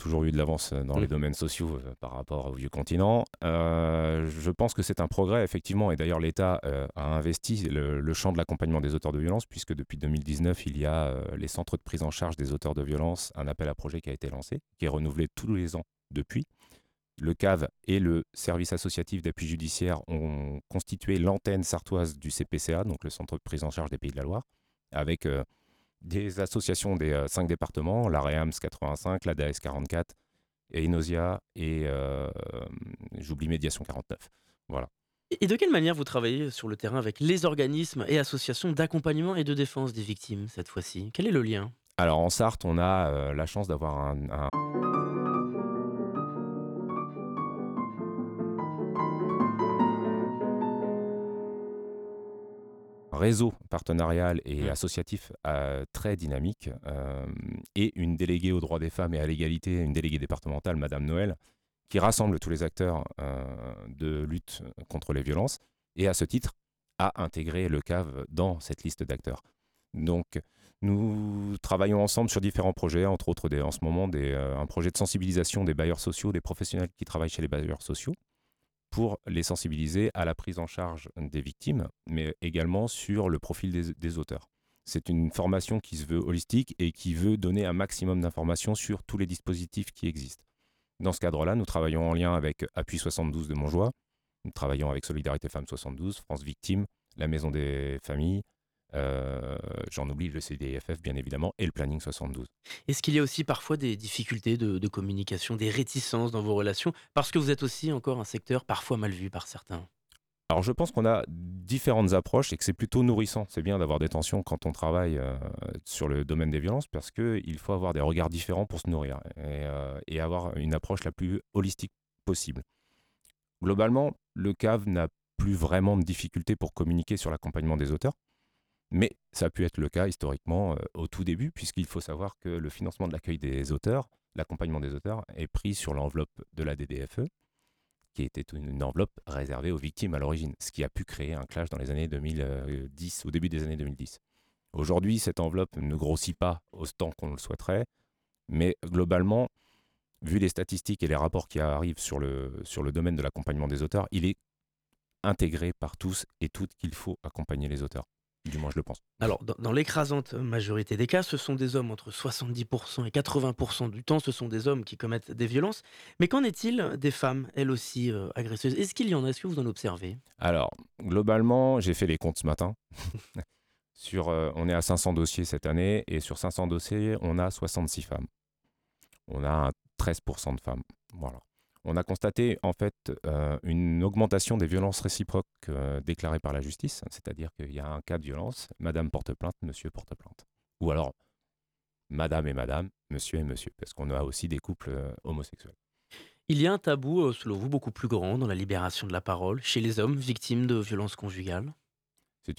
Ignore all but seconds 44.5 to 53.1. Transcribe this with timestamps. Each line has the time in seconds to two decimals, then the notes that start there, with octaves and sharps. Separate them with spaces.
44.53 D3 C6
44.73 F#3 B3
44.82 D#6
44.93 D3 D6
45.14 F#3 B3
45.26 D#6
45.34 B2 D6
45.54 G3 A#3
45.75 B2
45.95 G3 A#3
46.15 D3 D#6
46.36 F#3 A#3
46.56 D3
46.76 F#3 A#3
46.89 C#6
46.96 D3 D6
47.16 G3 B3
47.37 D3 C#6
47.56 G3 B3
47.77 A2 C6
47.97 F3 A3
48.18 A2
48.38 F3 A3
48.58 D#3 B5
48.78 F#3 A3
48.95 C6
48.98 D#3 B5
49.19 F#3 A3
49.29 C#6
49.39 A2 C6
49.59 F#3 A3 B5
49.69 B5
49.79 A2 A#5
50.00 F#3 A3
50.20 B2
50.41 G#3 B3
50.60 B2 A5
50.80 G#3 B3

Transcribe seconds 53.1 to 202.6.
réseau partenarial et mmh. associatif très dynamique et une déléguée aux droits des femmes et à l'égalité, une déléguée départementale, Madame Noël, qui rassemble tous les acteurs euh, de lutte contre les violences et à ce titre a intégré le CAV dans cette liste d'acteurs. Donc nous travaillons ensemble sur différents projets, entre autres en ce moment des, euh, un projet de sensibilisation des bailleurs sociaux, des professionnels qui travaillent chez les bailleurs sociaux, pour les sensibiliser à la prise en charge des victimes, mais également sur le profil des, auteurs. C'est une formation qui se veut holistique et qui veut donner un maximum d'informations sur tous les dispositifs qui existent. Dans ce cadre-là, nous travaillons en lien avec Appui 72 de Montjoie, nous travaillons avec Solidarité Femmes 72, France Victimes, la Maison des Familles, euh, j'en oublie le CDFF bien évidemment, et le Planning 72. Est-ce qu'il y a aussi parfois des difficultés de, communication, des réticences dans vos relations, parce que vous êtes aussi encore un secteur parfois mal vu par certains? Alors je pense qu'on a différentes approches et que c'est plutôt nourrissant. C'est bien d'avoir des tensions quand on travaille euh, sur le domaine des violences parce qu'il faut avoir des regards différents pour se nourrir euh, et, avoir une approche la plus holistique possible. Globalement, le CAV n'a plus vraiment de difficultés pour communiquer sur l'accompagnement des auteurs, mais ça a pu être le cas historiquement euh, au tout début puisqu'il faut savoir que le financement de l'accueil des auteurs, l'accompagnement des auteurs est pris sur l'enveloppe de la DDFE qui était une enveloppe réservée aux victimes à l'origine, ce qui a pu créer un clash dans les années 2010, au début des années 2010. Aujourd'hui, cette enveloppe ne grossit pas autant qu'on le souhaiterait, mais globalement, vu les statistiques et les rapports qui arrivent sur le, sur le domaine de l'accompagnement des auteurs, il est intégré par tous et toutes qu'il faut accompagner les auteurs. Du moins, je le pense. Alors, dans, l'écrasante majorité des cas, ce sont des hommes entre 70% et 80% du temps, ce sont des hommes qui commettent des violences. Mais qu'en est-il des femmes, elles aussi euh, agresseuses? Est-ce qu'il y en a? Est-ce que vous en observez? Alors, globalement, j'ai fait les comptes ce matin. sur, euh, on est à 500 dossiers cette année et sur 500 dossiers, on a 66 femmes. On a 13% de femmes. Voilà on a constaté en fait euh, une augmentation des violences réciproques euh, déclarées par la justice, c'est-à-dire qu'il y a un cas de violence, madame porte plainte, monsieur porte plainte. Ou alors madame et madame, monsieur et monsieur, parce qu'on a aussi des couples euh, homosexuels. Il y a un tabou, selon vous, beaucoup plus grand dans la libération de la parole chez les hommes victimes de violences conjugales? C'est